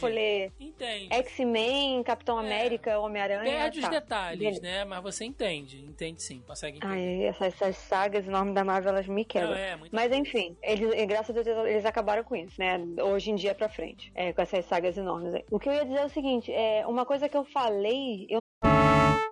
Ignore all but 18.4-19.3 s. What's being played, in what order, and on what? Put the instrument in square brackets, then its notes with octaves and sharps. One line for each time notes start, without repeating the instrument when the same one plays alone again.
[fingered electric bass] G1 D2 D#3 [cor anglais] C#4 [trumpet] A4 [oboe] E5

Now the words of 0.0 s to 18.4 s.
for ler Entende. X-Men, Capitão É. América, Homem-Aranha. Perde os tá. detalhes, Beleza. né? Mas você entende. Entende sim. Consegue entender. Ai, essas, essas sagas enormes da Marvel, elas me quebram. Não, é, muito Mas enfim, eles, e graças a Deus eles acabaram com isso, né? Hoje em dia pra frente, é, com essas sagas enormes aí. O que eu ia dizer é o seguinte: é, uma coisa que eu falei, eu